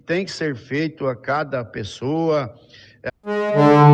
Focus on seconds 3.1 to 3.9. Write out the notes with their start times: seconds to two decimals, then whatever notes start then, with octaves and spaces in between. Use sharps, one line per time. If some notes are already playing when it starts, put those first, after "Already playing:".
3.26 G#3
3.54 D3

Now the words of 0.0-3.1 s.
tem que ser feito a cada pessoa, é,